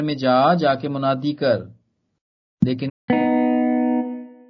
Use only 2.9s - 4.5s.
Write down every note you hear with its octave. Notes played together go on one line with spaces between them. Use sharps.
B3 D#4